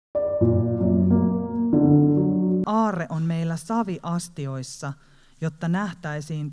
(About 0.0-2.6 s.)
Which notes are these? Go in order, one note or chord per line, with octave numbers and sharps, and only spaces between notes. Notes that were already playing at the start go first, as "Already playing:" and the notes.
D5
A#2
F#2
A#3
D3
F#3